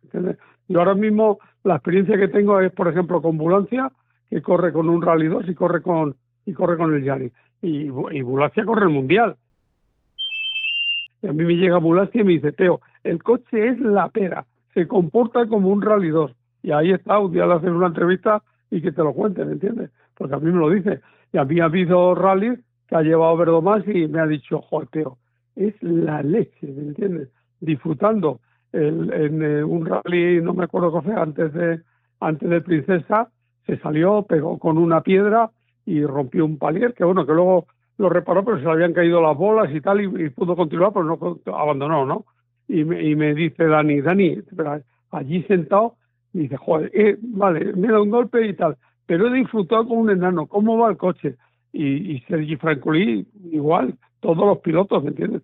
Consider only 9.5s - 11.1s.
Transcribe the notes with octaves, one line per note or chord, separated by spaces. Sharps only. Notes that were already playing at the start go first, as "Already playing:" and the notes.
G7
E7
G7
E7
F7